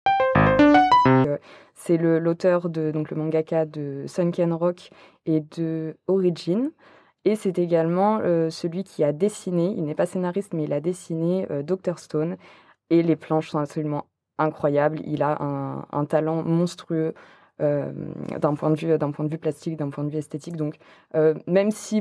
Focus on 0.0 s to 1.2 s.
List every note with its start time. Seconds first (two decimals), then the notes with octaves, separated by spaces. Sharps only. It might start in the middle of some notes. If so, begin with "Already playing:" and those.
0.06 G5
0.20 C5
0.35 G#1
0.46 C5
0.59 D4
0.74 F#5
0.92 B5
1.05 C3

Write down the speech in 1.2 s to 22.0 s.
euh, c'est l'auteur de donc le mangaka de Sunken Rock et de Origin. Et c'est également euh, celui qui a dessiné, il n'est pas scénariste, mais il a dessiné euh, Dr. Stone. Et les planches sont absolument incroyables. Il a un, talent monstrueux euh, d'un point de vue point de vue plastique, d'un point de vue esthétique. Donc, euh, même si